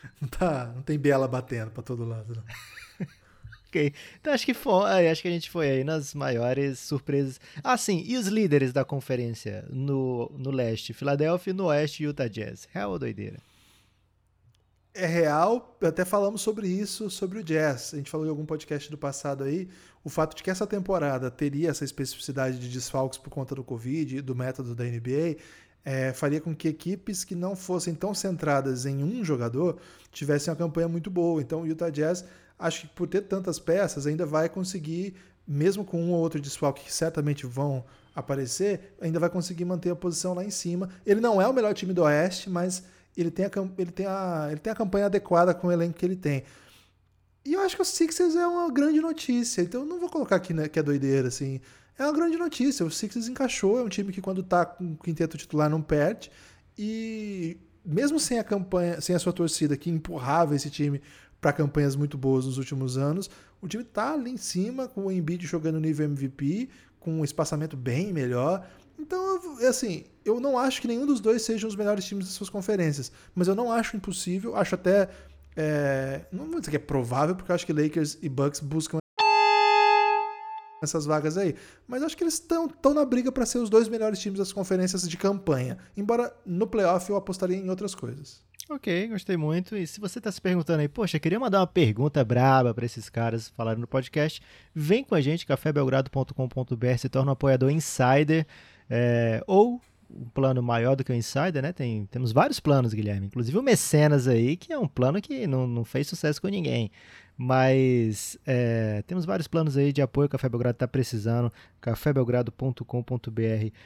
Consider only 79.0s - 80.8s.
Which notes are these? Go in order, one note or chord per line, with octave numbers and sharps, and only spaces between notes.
G#4 A5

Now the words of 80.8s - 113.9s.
essas vagas aí. Mas acho que eles estão na briga para ser os dois melhores times das conferências de campanha. Embora no playoff eu apostaria em outras coisas. Ok, gostei muito. E se você está se perguntando aí, poxa, queria mandar uma pergunta braba para esses caras falarem no podcast, vem com a gente, cafébelgrado.com.br, se torna um apoiador insider. É, ou um plano maior do que o Insider, né? Tem, temos vários planos, Guilherme. Inclusive o Mecenas aí, que é um plano que não, não fez sucesso com ninguém. Mas é, temos vários planos aí de apoio que a Café Belgrado está precisando, cafébelgrado.com.br.